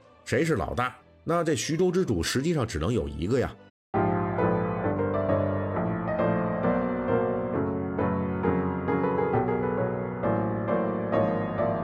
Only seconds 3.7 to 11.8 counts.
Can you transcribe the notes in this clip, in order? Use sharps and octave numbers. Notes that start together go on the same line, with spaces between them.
A#1 G#2 F3 F4 G4
A#1 G#2 F3 A4 B4
G1 G2 D3 A4 B4
A#4 C5
D5 E5
G1 G2 D3 C#5 D#5
A#1 A2 F3 A3
D#5
A#1 A2 F3 A3 C5 D5
B1 B2 F#3 A#3 C5 D5
B1 B2 F#3 A#3 A#4 C5
F#2 C#3 F#3 A3
F#2 C#3 F#3 A3 A4 B4
F2 C#3 F#3 G#4 A#4
F2 C#3 F#3 G#4 A#4
A4 B4
G#4 A#4
B1 B2 F#3 G4 A4
G#4 A#4
A4 B4
B1 B2 F#3 B4 C#5
A1 A2 F#3 A#3 C5 D5
A1 A2 F#3 A#3 C5 D5
G#1 G#2 F3 A#3 C#5 D#5
G#1 F3 A#3 D5 E5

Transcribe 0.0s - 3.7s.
谁是老大？那这徐州之主实际上只能有一个呀，